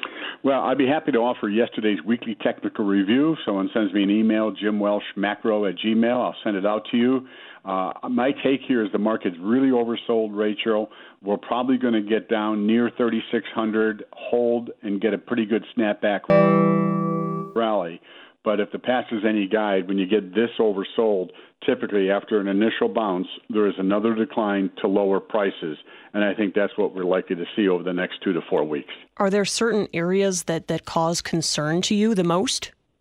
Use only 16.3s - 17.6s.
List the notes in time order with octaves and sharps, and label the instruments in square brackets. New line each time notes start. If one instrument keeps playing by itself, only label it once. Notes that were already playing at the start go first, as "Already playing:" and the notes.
Already playing: [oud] E3 G3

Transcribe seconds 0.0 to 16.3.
Well, I'd be happy to offer yesterday's weekly technical review. Someone sends me an email, Jim Welsh Macro at Gmail. I'll send it out to you. Uh, my take here is the market's really oversold, Rachel. We're probably going to get down near 3,600, hold, and get a pretty good snapback